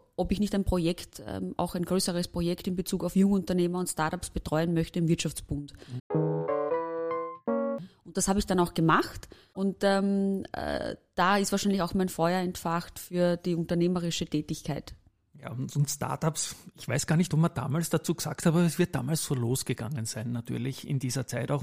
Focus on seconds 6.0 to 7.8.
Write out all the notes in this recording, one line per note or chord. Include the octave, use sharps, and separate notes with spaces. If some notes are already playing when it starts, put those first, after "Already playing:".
E2 D#3 G#4
D3 C#5 C6
E3 B4 B5
C6
A#3 C#4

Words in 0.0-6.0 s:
ob ich nicht ein Projekt, ähm, auch ein größeres Projekt in Bezug auf Jungunternehmer und Startups betreuen möchte im Wirtschaftsbund.